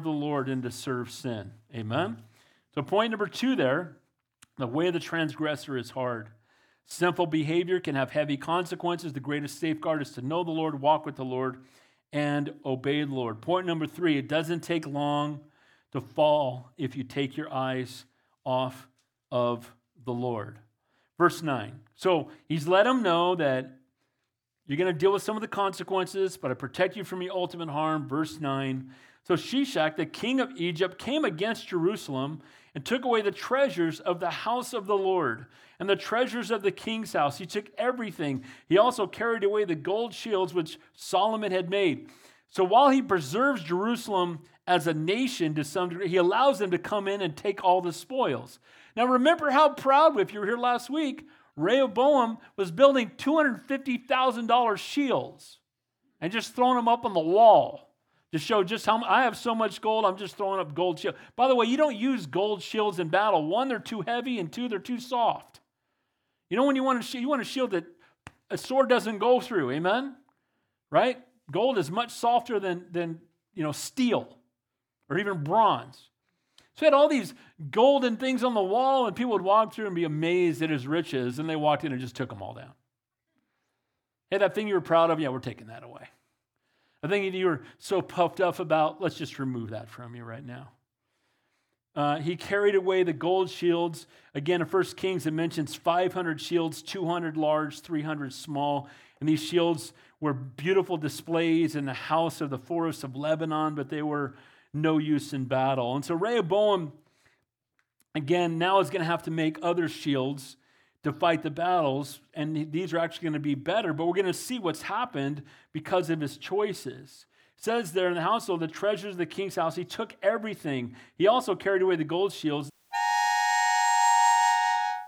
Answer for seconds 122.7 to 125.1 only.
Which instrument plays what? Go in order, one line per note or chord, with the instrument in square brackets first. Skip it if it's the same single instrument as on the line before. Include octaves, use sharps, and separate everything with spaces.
[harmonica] F#5 G#5 A#5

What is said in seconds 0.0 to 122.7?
the Lord than to serve sin. Amen? So, point number two there the way of the transgressor is hard. Sinful behavior can have heavy consequences. The greatest safeguard is to know the Lord, walk with the Lord, and obey the Lord. Point number three it doesn't take long to fall if you take your eyes off of the Lord. Verse 9. So he's let them know that you're going to deal with some of the consequences, but I protect you from the ultimate harm. Verse 9. So Shishak, the king of Egypt, came against Jerusalem and took away the treasures of the house of the Lord and the treasures of the king's house. He took everything. He also carried away the gold shields which Solomon had made. So while he preserves Jerusalem as a nation to some degree, he allows them to come in and take all the spoils. Now remember how proud, if you were here last week, Rehoboam was building $250,000 shields and just throwing them up on the wall to show just how I have so much gold, I'm just throwing up gold shields. By the way, you don't use gold shields in battle. One, they're too heavy, and two, they're too soft. You know when you want to you want a shield that a sword doesn't go through, amen? Right? Gold is much softer than than you know steel or even bronze. So he had all these golden things on the wall, and people would walk through and be amazed at his riches, and they walked in and just took them all down. Hey, that thing you were proud of, yeah, we're taking that away. Thing that you were so puffed up about, let's just remove that from you right now. Uh, he carried away the gold shields. Again, in 1 Kings, it mentions 500 shields, 200 large, 300 small. And these shields were beautiful displays in the house of the forest of Lebanon, but they were no use in battle. And so Rehoboam, again, now is going to have to make other shields to fight the battles, and these are actually going to be better, but we're going to see what's happened because of his choices. It says there in the household, the treasures of the king's house, he took everything. He also carried away the gold shields.